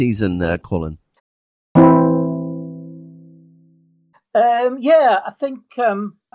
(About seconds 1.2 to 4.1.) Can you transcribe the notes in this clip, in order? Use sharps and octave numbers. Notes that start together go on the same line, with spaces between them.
E3 C4 E4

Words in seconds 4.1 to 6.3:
Um, yeah, I think, um,